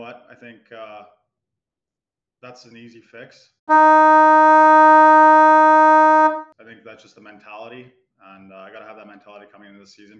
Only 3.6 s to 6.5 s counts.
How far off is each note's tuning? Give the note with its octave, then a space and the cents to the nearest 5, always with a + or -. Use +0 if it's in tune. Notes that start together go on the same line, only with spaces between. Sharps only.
D#4 +0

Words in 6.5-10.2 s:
I think that's just the mentality, and uh, I got to have that mentality coming into the season